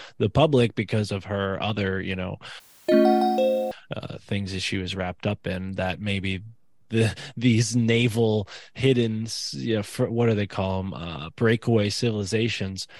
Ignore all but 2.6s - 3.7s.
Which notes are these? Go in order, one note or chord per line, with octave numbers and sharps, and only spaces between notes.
A3 C#4 F4 D#5
F#5
F#5
C5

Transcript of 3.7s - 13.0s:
uh, things that she was wrapped up in that maybe the these naval hidden you know, fr- what do they call them uh, breakaway civilizations